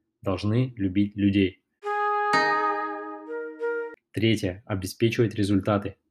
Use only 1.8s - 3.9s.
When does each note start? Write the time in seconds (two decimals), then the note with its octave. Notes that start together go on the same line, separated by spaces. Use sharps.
1.83 G#4
2.33 D#4
3.27 A#4
3.60 A#4